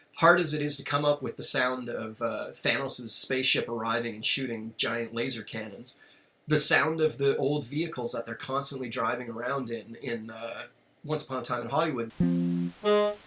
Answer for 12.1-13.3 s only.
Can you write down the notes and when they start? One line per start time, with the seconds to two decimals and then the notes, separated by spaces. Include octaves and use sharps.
12.20 F3 C4
12.84 G#3